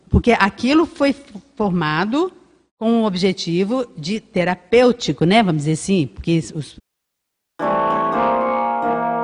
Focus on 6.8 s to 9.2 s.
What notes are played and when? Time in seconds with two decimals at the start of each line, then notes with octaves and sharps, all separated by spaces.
7.59 E3 G3 A3 C4
7.90 C4 C#5
8.12 A#3 G#4 C5 G#5
8.41 C#6
8.82 E3 A#3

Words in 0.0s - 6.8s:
Porque aquilo foi formado com o objetivo de terapêutico, né? Vamos dizer assim, porque os,